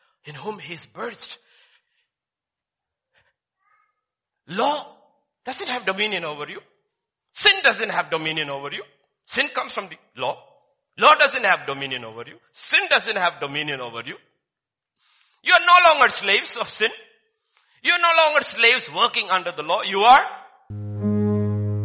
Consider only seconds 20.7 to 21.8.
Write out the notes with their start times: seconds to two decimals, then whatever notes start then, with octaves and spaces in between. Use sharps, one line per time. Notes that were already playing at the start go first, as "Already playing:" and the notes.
Already playing: G#2
20.98 G#3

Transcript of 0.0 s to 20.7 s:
in whom he is birthed, law doesn't have dominion over you. Sin doesn't have dominion over you. Sin comes from the law. Law doesn't have dominion over you. Sin doesn't have dominion over you. You are no longer slaves of sin. You are no longer slaves working under the law. You are